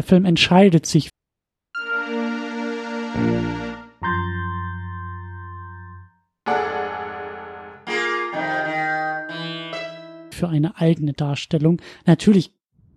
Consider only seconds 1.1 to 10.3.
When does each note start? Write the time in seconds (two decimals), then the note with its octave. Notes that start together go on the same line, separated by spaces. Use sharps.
1.75 A#3 D4 A#4 F6
3.14 A#1
4.02 F#2 F3 A#5 C6 G6 A6
6.46 F1 G#2 G#4 A4 D5 F#5
7.87 A#3 F4 G#4
8.32 F2 C3 D#3
8.65 D#3
9.29 E3
9.73 E5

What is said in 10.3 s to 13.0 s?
für eine eigene Darstellung. Natürlich